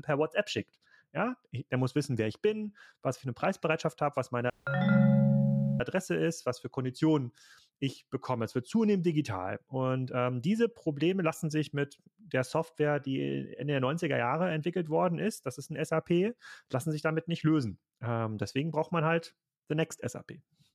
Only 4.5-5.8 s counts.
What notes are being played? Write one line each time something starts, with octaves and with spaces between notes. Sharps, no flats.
C#3
F#3
G#3
C#3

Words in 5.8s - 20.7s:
Adresse ist, was für Konditionen ich bekomme. Es wird zunehmend digital. Und ähm, diese Probleme lassen sich mit der Software, die Ende der 90er Jahre entwickelt worden ist, das ist ein SAP, lassen sich damit nicht lösen. Ähm, deswegen braucht man halt the next SAP.